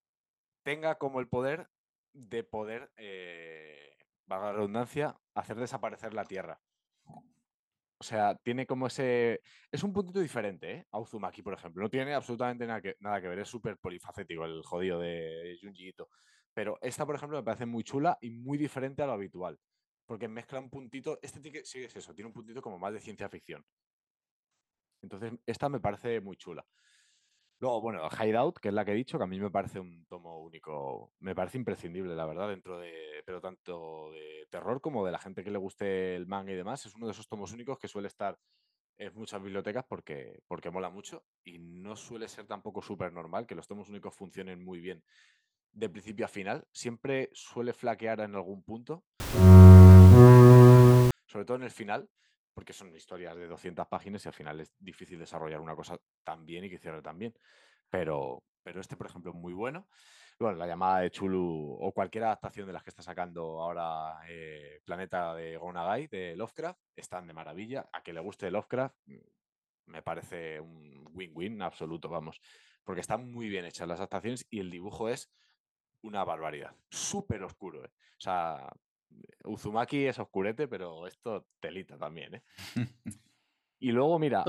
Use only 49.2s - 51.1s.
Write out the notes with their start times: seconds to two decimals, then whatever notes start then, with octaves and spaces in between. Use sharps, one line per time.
49.36 F#2
50.15 B2